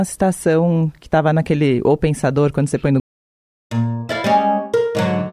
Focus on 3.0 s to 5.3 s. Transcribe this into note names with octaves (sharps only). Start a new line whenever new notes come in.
A#2
E4 D5 F5
G3 G#3 C#4
A#4
G#2 D3 F#3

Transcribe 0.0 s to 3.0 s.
citação que estava naquele ou pensador, quando você põe no